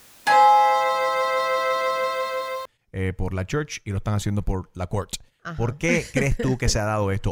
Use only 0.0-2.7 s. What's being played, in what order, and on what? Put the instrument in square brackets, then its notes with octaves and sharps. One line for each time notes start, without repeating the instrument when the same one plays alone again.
[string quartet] C5 [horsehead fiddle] E5 [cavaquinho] G#5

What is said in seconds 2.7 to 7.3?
eh, por la church y lo están haciendo por la court. ¿Por qué crees tú que se ha dado esto?